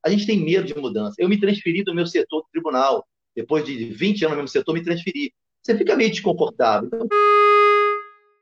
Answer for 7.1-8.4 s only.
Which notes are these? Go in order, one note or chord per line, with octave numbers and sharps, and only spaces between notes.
G#4